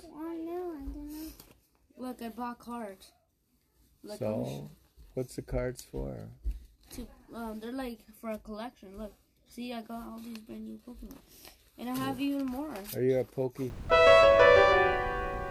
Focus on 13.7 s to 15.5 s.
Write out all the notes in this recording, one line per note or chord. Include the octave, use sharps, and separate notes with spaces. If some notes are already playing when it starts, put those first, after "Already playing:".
B4 E5
C#5
C#5
B4 D5
G4
F#4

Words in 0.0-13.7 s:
Oh no, I don't know. look, I bought cards. Look, So, what's the cards for? to, um, they're like for a collection. Look, see, I got all these brand new Pokemon, and I have even more, Are you a pokey